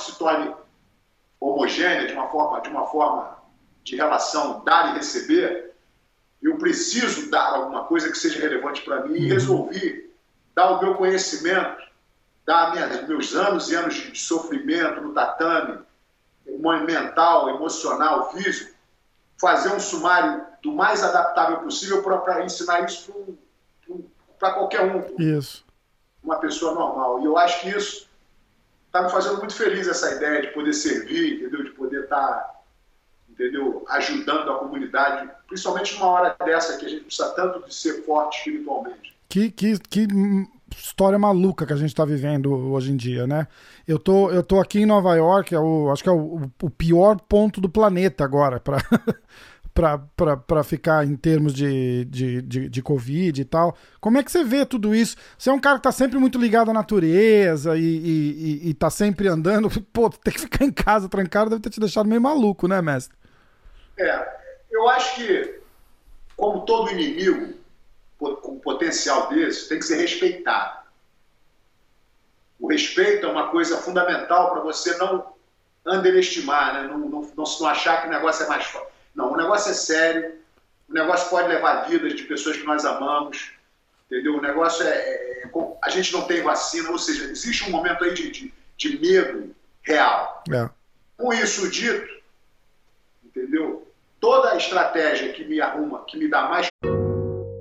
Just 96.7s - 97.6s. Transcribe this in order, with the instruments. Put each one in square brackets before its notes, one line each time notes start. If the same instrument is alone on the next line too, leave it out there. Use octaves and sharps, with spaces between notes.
[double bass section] G1 [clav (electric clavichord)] D#2 [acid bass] F#4 [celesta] A#4 C5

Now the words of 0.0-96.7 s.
se torne homogênea, de uma forma de, uma forma de relação dar e receber, eu preciso dar alguma coisa que seja relevante para mim e uhum. resolvi dar o meu conhecimento, dar minha, meus anos e anos de sofrimento no tatame, mental, emocional, físico, fazer um sumário do mais adaptável possível para ensinar isso para qualquer um. Isso. Uma pessoa normal. E eu acho que isso está me fazendo muito feliz, essa ideia de poder servir, entendeu? De poder estar, tá, entendeu? Ajudando a comunidade, principalmente numa hora dessa que a gente precisa tanto de ser forte espiritualmente. Que, que, que história maluca que a gente está vivendo hoje em dia, né? Eu tô, eu tô aqui em Nova York, é o, acho que é o, o pior ponto do planeta agora para para ficar em termos de, de, de, de, Covid e tal. Como é que você vê tudo isso? Você é um cara que tá sempre muito ligado à natureza e, e, e tá sempre andando. Pô, ter que ficar em casa trancado deve ter te deixado meio maluco, né, mestre? É, eu acho que, como todo inimigo com potencial desse, tem que ser respeitado. O respeito é uma coisa fundamental para você não underestimar, né? não, não, não, não achar que o negócio é mais forte. Não, o negócio é sério, o negócio pode levar vidas de pessoas que nós amamos, entendeu? O negócio é, é, é a gente não tem vacina, ou seja, existe um momento aí de, de, de medo real. É. Com isso dito, entendeu? Toda a estratégia que me arruma, que me dá mais